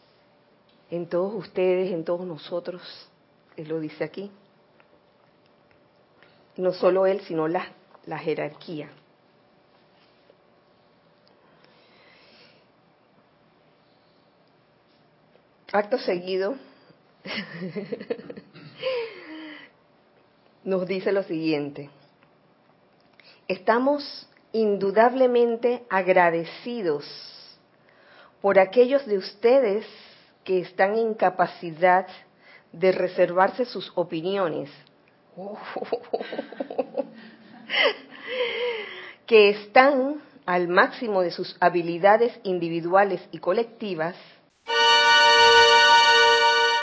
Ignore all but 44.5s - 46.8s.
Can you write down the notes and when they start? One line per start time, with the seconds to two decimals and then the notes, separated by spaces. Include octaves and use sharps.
44.71 A#4 D5 A#5 F#6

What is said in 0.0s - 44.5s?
en todos ustedes, en todos nosotros, él lo dice aquí. No solo él, sino la, la jerarquía. Acto seguido, nos dice lo siguiente. Estamos indudablemente agradecidos por aquellos de ustedes que están en capacidad de reservarse sus opiniones, que están al máximo de sus habilidades individuales y colectivas,